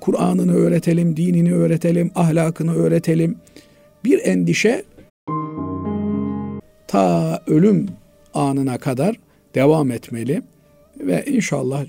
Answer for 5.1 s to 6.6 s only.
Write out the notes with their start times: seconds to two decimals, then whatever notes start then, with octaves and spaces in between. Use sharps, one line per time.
5.28 D#3 C6
5.57 F#2
5.85 G#3
6.13 C#3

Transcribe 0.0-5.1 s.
Kur'an'ını öğretelim, dinini öğretelim, ahlakını öğretelim. Bir endişe